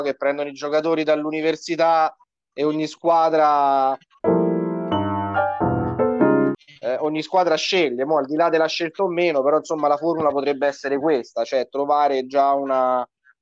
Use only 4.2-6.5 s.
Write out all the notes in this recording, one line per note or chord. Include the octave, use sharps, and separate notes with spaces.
F3 G3 A3 A#3 E4
G2 D#4 F#7
D5 G5 G#5 F6
A#1 E2 G2 B2
B3 A4 C5
C#3 G3 G#3 D#4 F4 G#4